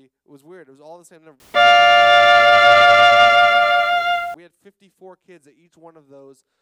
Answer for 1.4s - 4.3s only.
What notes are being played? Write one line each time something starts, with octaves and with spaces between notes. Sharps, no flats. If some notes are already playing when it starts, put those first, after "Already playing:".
D5 F5